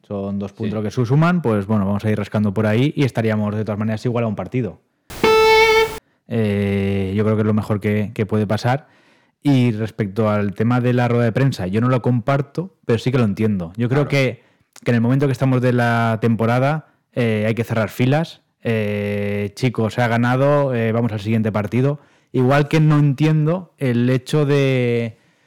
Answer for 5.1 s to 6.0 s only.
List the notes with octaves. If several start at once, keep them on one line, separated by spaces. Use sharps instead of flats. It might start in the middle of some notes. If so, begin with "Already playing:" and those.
A4